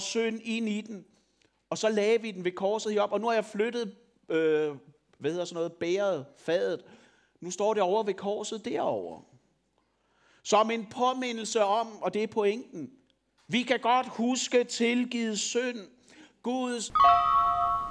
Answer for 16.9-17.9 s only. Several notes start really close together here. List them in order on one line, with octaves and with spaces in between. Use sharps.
D#6 C#6 F5 E6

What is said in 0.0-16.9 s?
synd ind i den. Og så lagde vi den ved korset herop, og nu har jeg flyttet øh, hvad hedder sådan noget, bæret, fadet. Nu står det over ved korset derovre. Som en påmindelse om, og det er pointen, vi kan godt huske tilgivet synd. Guds